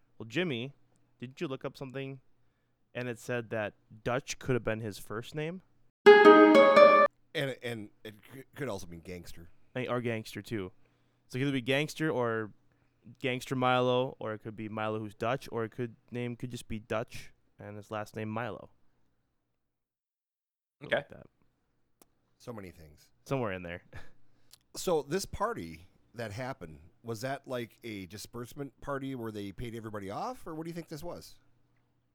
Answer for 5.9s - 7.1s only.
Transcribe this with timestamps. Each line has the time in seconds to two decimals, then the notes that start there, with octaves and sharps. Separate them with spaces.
6.06 G#4
6.25 D#4
6.55 C#5
6.76 D5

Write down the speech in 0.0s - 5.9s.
Well, Jimmy, didn't you look up something and it said that Dutch could have been his first name